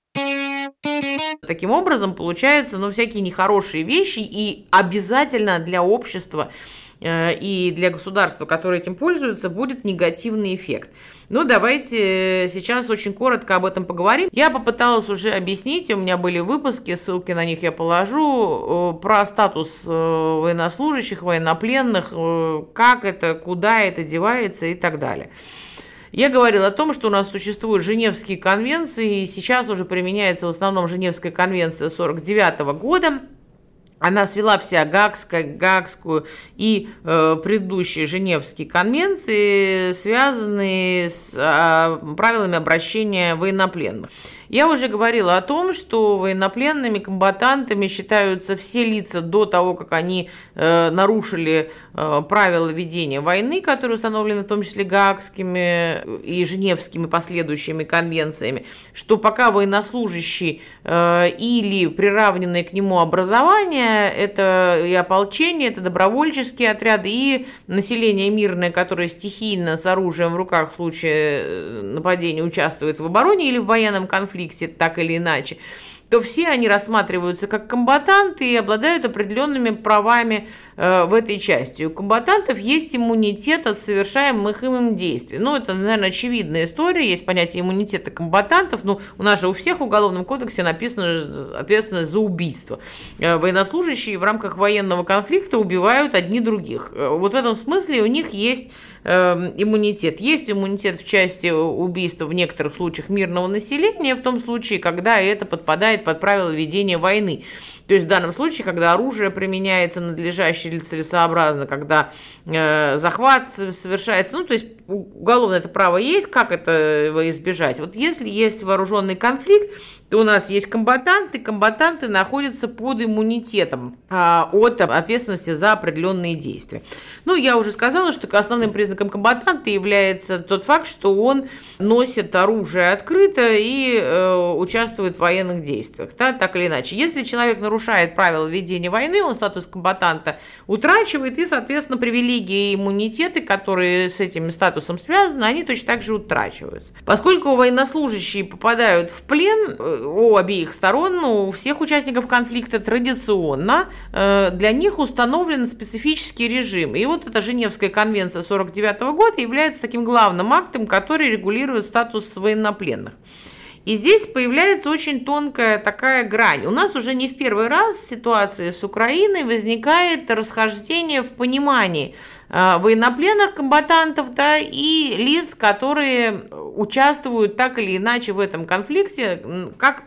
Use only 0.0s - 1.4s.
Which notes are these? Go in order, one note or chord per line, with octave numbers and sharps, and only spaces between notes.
C#4
D4
C#4
D#4